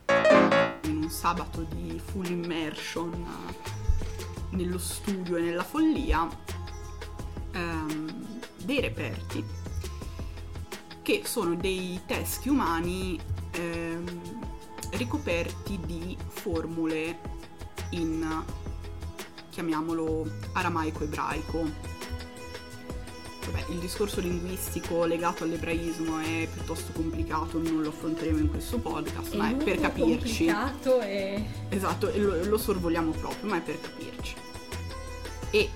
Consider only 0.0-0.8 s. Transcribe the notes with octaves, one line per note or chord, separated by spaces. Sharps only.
A1 C#5
D#5
G#2 F3 G#3 C4 D5
A1 C#5